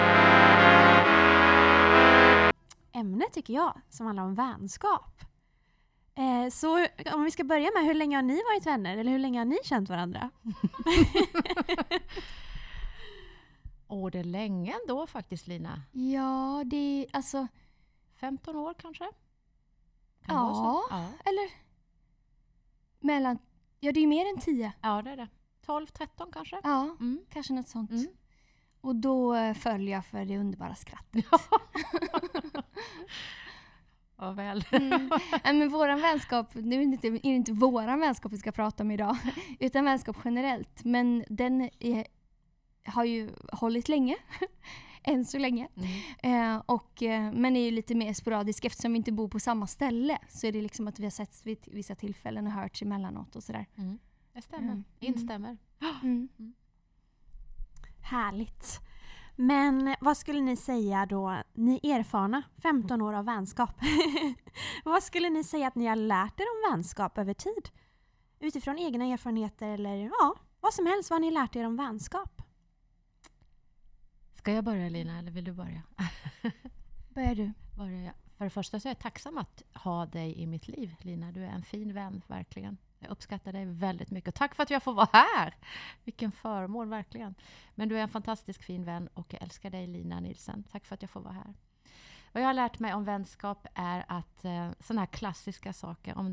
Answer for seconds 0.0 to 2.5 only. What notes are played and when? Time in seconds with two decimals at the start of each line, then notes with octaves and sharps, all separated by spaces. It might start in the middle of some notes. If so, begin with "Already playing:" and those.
Already playing: G2 F3 G#3
0.13 C4 E4
0.58 C#4 F4
1.02 E2 E3 G#3 C#4
1.92 C4 E4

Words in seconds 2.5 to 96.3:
ämne tycker jag, som handlar om vänskap. Eh, så om vi ska börja med, hur länge har ni varit vänner? Eller hur länge har ni känt varandra? Åh, det är länge ändå faktiskt Lina. Ja, det är alltså... 15 år kanske? Kan så? Ja. Eller? Mellan... Ja, det är mer än tio. Ja, det är det. 12, 13 kanske? Ja, Mm. kanske något sånt. Mm. Och då föll jag för det underbara skrattet. Ja, väl. Mm. Men våran vänskap, nu är det, inte, är det inte våran vänskap vi ska prata om idag, utan vänskap generellt. Men den är, har ju hållit länge, än så länge. Mm. Eh, och, eh, men är ju lite mer sporadisk eftersom vi inte bor på samma ställe. Så är det liksom att vi har setts vid vissa tillfällen och hörts emellanåt och sådär. Mm. Det stämmer. Mm. Instämmer. Mm. Härligt. Men vad skulle ni säga då, ni erfarna 15 år av vänskap. vad skulle ni säga att ni har lärt er om vänskap över tid? Utifrån egna erfarenheter eller ja, vad som helst. Vad har ni lärt er om vänskap? Ska jag börja Lina, eller vill du börja? Börjar du? börja jag. För det första så är jag tacksam att ha dig i mitt liv, Lina. Du är en fin vän, verkligen. Jag uppskattar dig väldigt mycket. Och tack för att jag får vara här! Vilken förmån, verkligen. Men du är en fantastisk fin vän och jag älskar dig, Lina Nilsen. Tack för att jag får vara här. Vad jag har lärt mig om vänskap är att eh, sådana här klassiska saker, om